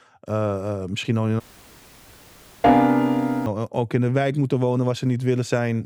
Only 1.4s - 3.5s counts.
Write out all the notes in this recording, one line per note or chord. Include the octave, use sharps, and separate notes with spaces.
C3 B3 D4 A#4 F5 G#5